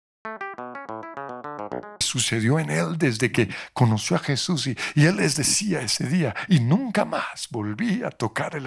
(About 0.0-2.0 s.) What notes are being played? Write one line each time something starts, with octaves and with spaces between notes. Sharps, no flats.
A3
G4
B2
C#4
A2
E4
C#3
B2
D3
G#2
B1
G#3